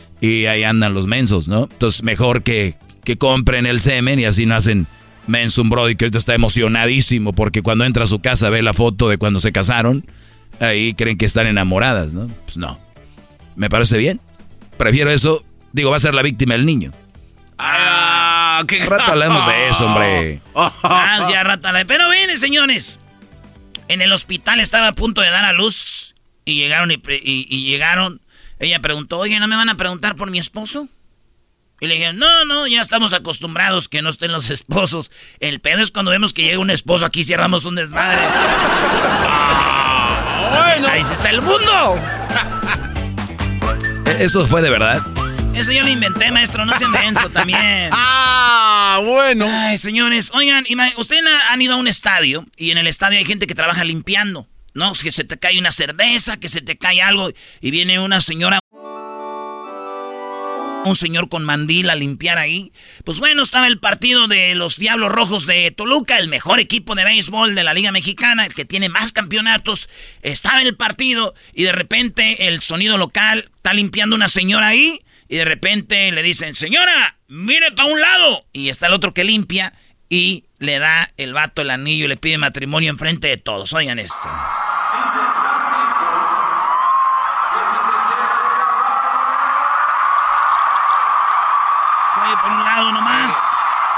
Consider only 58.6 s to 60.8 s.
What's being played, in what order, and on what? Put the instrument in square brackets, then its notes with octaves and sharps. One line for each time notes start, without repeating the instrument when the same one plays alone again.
[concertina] A3 D4 F#4
D6
E6
D6
B3 D4 G4 E6
D6
B5
B5
C#6
D6
C#4 E4 G4 D6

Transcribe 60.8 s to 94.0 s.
un señor con mandil a limpiar ahí. Pues bueno, estaba el partido de los Diablos Rojos de Toluca, el mejor equipo de béisbol de la Liga Mexicana, el que tiene más campeonatos. Estaba el partido y de repente el sonido local está limpiando una señora ahí y de repente le dicen, señora, mire para un lado. Y está el otro que limpia y le da el vato el anillo y le pide matrimonio enfrente de todos. Oigan esto. Lado nomás.